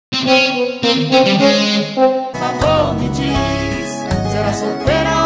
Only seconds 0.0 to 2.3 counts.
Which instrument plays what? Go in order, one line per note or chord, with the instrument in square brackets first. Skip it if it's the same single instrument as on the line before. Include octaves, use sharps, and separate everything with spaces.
[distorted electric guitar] C4
[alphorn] C4 [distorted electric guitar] C#4
[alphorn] B3
[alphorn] A#3 [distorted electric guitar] C4
[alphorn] C4 [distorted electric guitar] C#4
[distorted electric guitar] G3
[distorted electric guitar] G#3 [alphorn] C#4
[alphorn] C4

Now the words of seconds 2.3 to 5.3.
favor, me diz. Será solteira